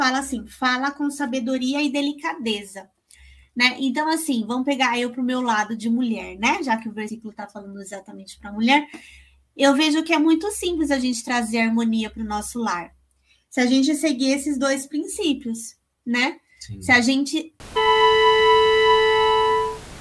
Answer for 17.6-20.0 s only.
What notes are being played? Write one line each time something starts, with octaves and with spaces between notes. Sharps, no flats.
A4 B5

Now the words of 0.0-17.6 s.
fala assim: fala com sabedoria e delicadeza. Né? Então, assim, vamos pegar eu para o meu lado de mulher, né? Já que o versículo está falando exatamente para mulher, eu vejo que é muito simples a gente trazer harmonia para o nosso lar. Se a gente seguir esses dois princípios, né? Sim. Se a gente,